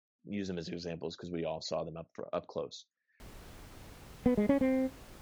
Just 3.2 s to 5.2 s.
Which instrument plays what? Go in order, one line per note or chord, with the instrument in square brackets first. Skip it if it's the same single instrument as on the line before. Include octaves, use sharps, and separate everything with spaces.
[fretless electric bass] B3
G#3
C#4
C4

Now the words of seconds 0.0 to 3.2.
use them as examples because we all saw them up for, up close.